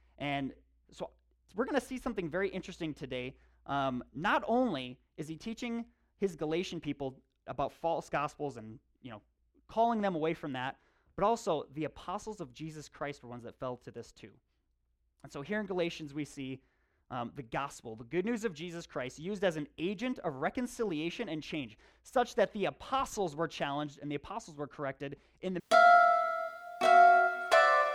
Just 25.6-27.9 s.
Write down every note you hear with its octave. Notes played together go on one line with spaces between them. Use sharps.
E5 F5
F#4 E5 F5
C5 D5 E5 F#5